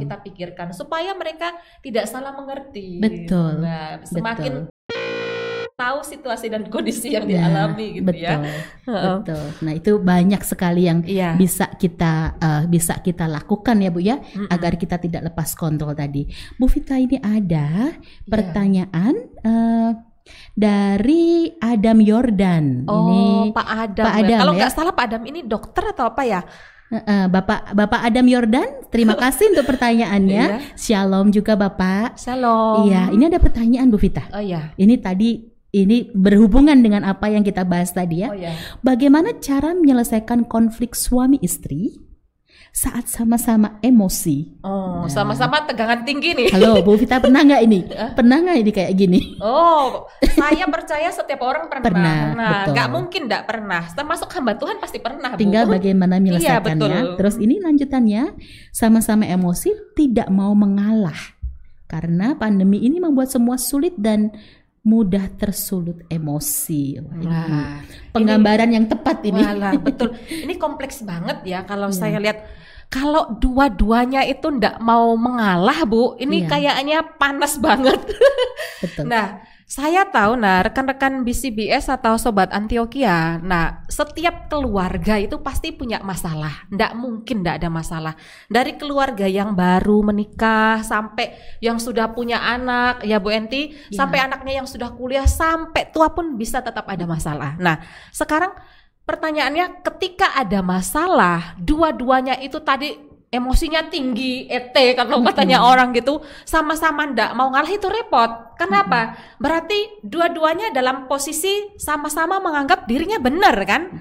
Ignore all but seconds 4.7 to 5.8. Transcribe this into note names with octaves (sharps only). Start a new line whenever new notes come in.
A#4 C5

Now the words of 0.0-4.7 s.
kita pikirkan supaya mereka tidak salah mengerti. Betul, Nah, semakin betul.